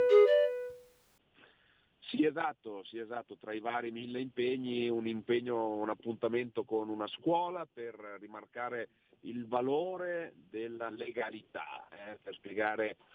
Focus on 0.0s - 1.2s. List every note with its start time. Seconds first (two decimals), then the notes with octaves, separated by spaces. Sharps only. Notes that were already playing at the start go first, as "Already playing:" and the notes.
Already playing: B4
0.10 G#4
0.27 D5